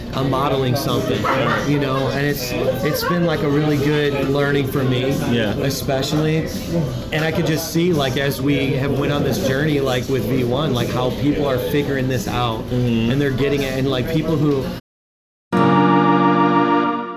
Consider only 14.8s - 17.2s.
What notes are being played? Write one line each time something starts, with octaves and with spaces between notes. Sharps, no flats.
C#3 F#3 A#3 D4 F4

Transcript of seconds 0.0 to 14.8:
I'm modeling something. You know, and it's it's been like a really good learning for me. Yeah. Especially. And I could just see like as we have went on this journey like with V1, like how people are figuring this out Mm-hmm. and they're getting it and like people who